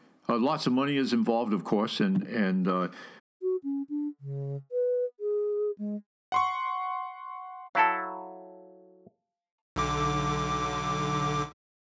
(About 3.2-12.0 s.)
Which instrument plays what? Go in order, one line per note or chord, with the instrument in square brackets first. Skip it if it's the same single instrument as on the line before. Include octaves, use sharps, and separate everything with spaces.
[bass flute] F#4
C#4
D4
C#3
B4
G#4
G#3
[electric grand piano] F#5 C6 C#6
[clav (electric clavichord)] F#3 E4 A4 [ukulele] F5 A5
[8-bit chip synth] B1 D3 D6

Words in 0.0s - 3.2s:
Uh, lots of money is involved, of course, and, and uh,